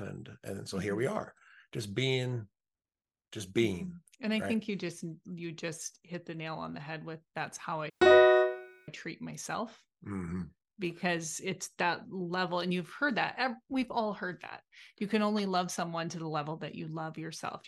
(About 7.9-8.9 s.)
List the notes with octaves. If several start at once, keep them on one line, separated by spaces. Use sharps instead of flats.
F#4 B4 D#5